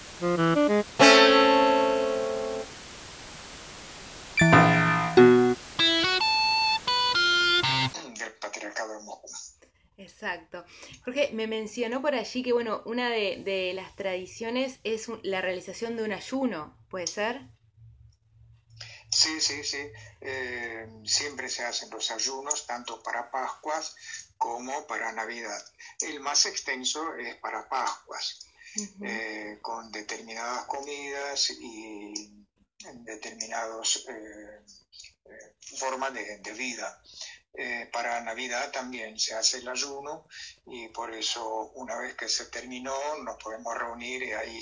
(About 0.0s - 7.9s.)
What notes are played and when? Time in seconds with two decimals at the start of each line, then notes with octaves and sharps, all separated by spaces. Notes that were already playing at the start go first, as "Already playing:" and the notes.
0.22 F3
0.37 E3
0.56 D4
0.69 G#3
0.99 A3 C4 C#4
4.37 E3 A6 D7
4.53 A#1
5.17 B2 F#4
5.80 E4
6.04 F#4
6.21 A5
6.88 B4
7.15 F4
7.63 C3